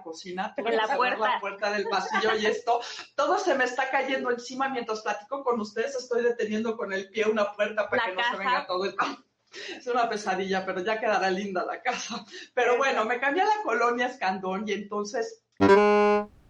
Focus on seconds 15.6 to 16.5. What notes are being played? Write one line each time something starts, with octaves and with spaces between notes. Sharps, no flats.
G2
G3
G#3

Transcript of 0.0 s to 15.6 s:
cocina, en la puerta. la puerta del pasillo y esto, todo se me está cayendo encima mientras platico con ustedes, estoy deteniendo con el pie una puerta para que no se venga todo el... Es una pesadilla, pero ya quedará linda la casa. Pero bueno, me cambié a la colonia Escandón y entonces